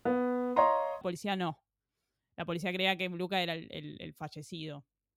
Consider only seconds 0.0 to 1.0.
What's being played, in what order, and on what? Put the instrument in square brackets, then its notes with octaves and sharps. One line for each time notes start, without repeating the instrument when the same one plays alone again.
[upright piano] B3
C#5 D#5 F5 A#5 C6